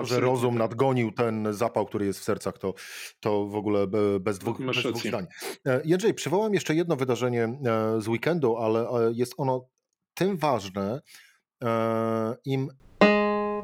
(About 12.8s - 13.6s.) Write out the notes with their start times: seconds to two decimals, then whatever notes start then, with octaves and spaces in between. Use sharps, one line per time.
13.01 G#3